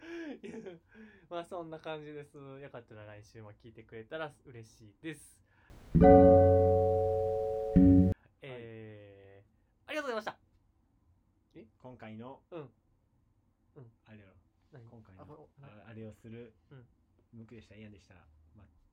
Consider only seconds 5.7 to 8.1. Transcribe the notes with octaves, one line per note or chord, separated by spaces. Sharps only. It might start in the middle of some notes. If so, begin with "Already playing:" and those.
E2
F#2 A4 C#5 F#5
F#2